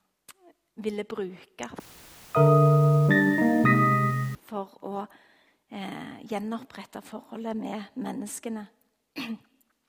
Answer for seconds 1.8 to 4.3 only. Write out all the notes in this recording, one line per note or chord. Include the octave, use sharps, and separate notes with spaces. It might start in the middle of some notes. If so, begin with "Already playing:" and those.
D3 A#4 E5 D#6
G3 D4 A6 A#6
A#3 D#4
C3 G#3 D#6 A#6 B6